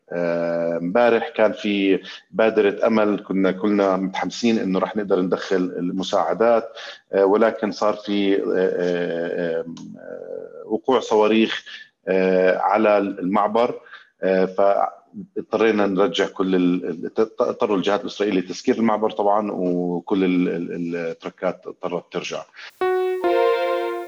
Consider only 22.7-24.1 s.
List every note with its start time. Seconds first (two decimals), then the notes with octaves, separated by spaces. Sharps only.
22.81 F#4
23.24 F4 A#4 C5 F5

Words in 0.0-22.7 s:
امبارح كان في بادرة أمل كنا كلنا متحمسين إنه رح نقدر ندخل المساعدات ولكن صار في وقوع صواريخ على المعبر ف اضطرينا نرجع كل اضطروا الجهات الإسرائيلية لتسكير المعبر طبعا وكل التركات اضطرت ترجع.